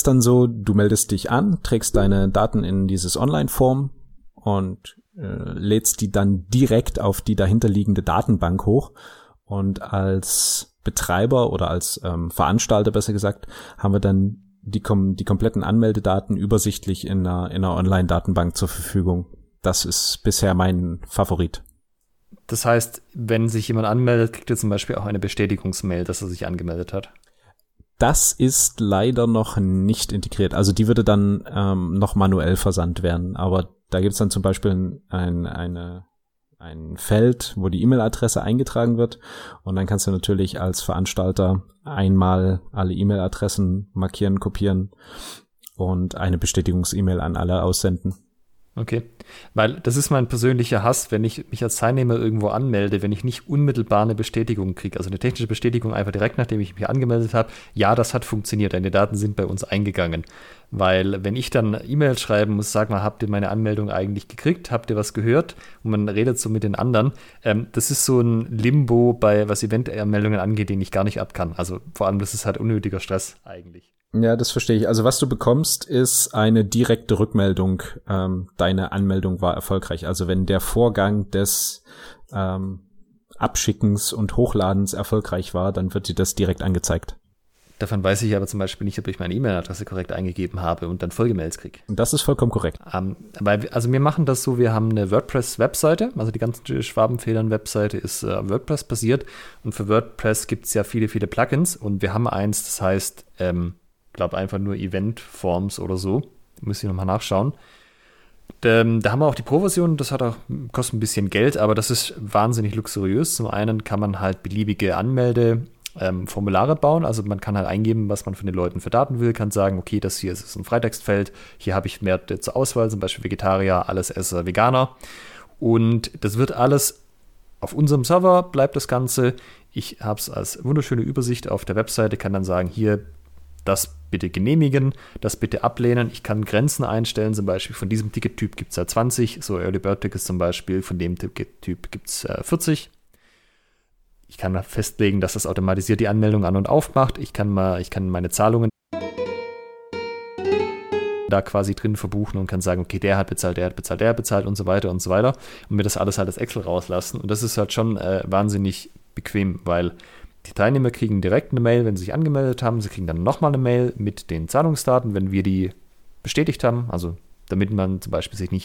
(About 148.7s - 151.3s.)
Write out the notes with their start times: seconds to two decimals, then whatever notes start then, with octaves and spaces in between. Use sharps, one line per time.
148.93 E4
149.01 A#4
149.18 B4
149.26 A#4
149.93 A#4
150.38 F#4
150.45 G4
150.52 G#4
150.59 A4
150.92 G#4